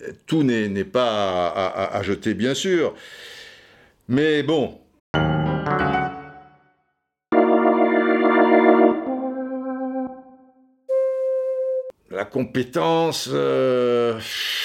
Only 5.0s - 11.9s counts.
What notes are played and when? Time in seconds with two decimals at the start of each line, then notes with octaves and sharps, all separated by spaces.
5.14 D1 D#2 F6 F#7
5.46 G3 C4
5.66 D3 F#3
5.79 C#2 F#6
5.93 F#5
7.32 A#3 D#4 E4 F#4 D5 F5
9.06 C4
10.89 C5